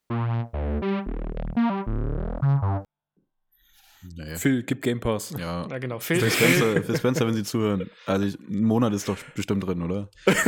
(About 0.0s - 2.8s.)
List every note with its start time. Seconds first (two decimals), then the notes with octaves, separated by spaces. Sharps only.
0.10 A#2
0.53 D2
0.82 G3
1.06 D#1
1.35 D#1
1.57 A#3
1.70 G3
1.87 D1
2.18 E1
2.42 C#3
2.62 G2